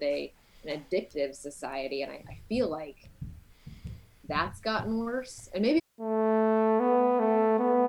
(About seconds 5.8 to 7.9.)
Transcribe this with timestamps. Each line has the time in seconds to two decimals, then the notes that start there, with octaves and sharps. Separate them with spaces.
6.01 A3
6.80 B3
7.19 A3
7.59 B3